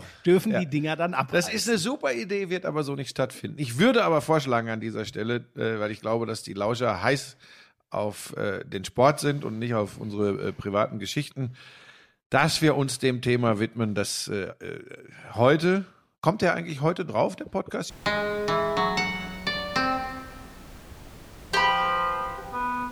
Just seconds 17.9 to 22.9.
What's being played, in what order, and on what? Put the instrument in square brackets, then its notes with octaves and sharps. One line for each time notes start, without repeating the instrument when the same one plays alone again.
[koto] G#3
E3
F#3
F#5
D5
C4
[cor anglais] F3 [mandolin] G4 B4
[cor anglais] B3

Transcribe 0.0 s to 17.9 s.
bringen, dürfen Ja. die Dinger dann abreißen. Das ist eine super Idee, wird aber so nicht stattfinden. Ich würde aber vorschlagen an dieser Stelle, äh, weil ich glaube, dass die Lauscher heiß auf äh, den Sport sind und nicht auf unsere äh, privaten Geschichten, dass wir uns dem Thema widmen, das äh, äh, heute, kommt der eigentlich heute drauf, der Podcast?